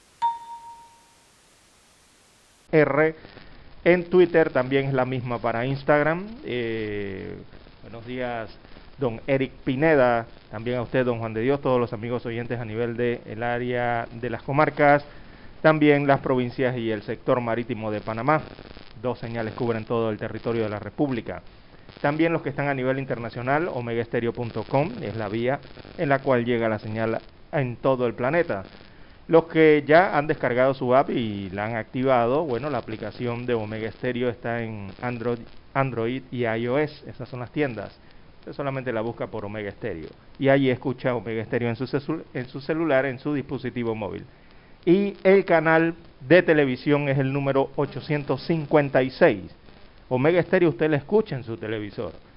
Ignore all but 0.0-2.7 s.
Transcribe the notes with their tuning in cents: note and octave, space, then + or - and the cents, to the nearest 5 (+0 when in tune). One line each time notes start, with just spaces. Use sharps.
A#5 -5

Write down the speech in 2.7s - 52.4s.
R. En Twitter también es la misma para Instagram. Eh, buenos días don Eric Pineda, también a usted, don Juan de Dios, todos los amigos oyentes a nivel del el área de las comarcas, también las provincias y el sector marítimo de Panamá. Dos señales cubren todo el territorio de la República. También los que están a nivel internacional, omegaestereo.com es la vía en la cual llega la señal en todo el planeta. Los que ya han descargado su app y la han activado, bueno, la aplicación de Omega Stereo está en Android, Android y iOS, esas son las tiendas. Usted solamente la busca por Omega Stereo. Y allí escucha Omega Stereo en su, en su celular, en su dispositivo móvil. Y el canal de televisión es el número 856. Omega Stereo usted la escucha en su televisor.